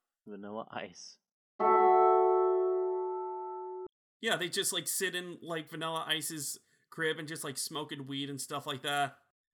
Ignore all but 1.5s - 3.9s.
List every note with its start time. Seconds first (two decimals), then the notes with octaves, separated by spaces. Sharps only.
1.59 F#4 A4 E5 C#6